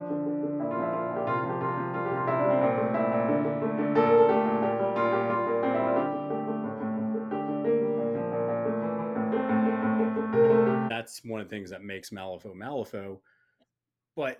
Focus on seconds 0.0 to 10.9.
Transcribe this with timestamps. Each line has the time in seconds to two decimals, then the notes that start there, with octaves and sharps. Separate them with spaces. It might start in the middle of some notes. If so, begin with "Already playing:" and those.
Already playing: F3 D4
0.10 D3
0.26 D3
0.43 D3
0.60 A#2 E4
0.71 F4
0.77 F3 E4
0.93 A#2 F4
1.11 A#2
1.16 G4
1.27 C3 F4
1.38 F4
1.43 F3
1.49 G4
1.61 C3 F4
1.77 F3
1.94 G3 F4
2.05 G4
2.11 C3
2.16 F4
2.27 C3 E4
2.39 D4
2.44 G3
2.50 C4
2.61 A#2 C4
2.77 A3
2.94 A#2 E4
3.12 A#2
3.28 D3
3.45 D3
3.62 A3
3.78 D3
3.95 A#2 A4
4.06 A#4
4.12 A#2
4.17 A4
4.29 A3 G4
4.45 A#2
4.62 A#2 G4
4.79 G3
4.96 A#2 F4
5.12 A#2 G4
5.30 G3 F4
5.46 A#2 A#3
5.63 A#2 C4
5.74 E4
5.80 G3
5.85 F4
5.96 D3 G4
6.13 D3
6.30 A3 G4
6.47 A3
6.64 A2
6.80 A2
6.97 A2
7.14 A3
7.31 D3 G4
7.48 D3
7.64 D3 A#3
7.81 G3
7.98 A#2
8.15 F3
8.32 A#2
8.48 A#2
8.65 A3
8.82 E3
8.99 E3
9.15 A2
9.32 A3 C4
9.49 A2
9.65 A3
9.83 A2
9.99 A3
10.16 A3
10.33 C3 A#4
10.44 A#4
10.50 A3
10.55 A4
10.66 C3 G4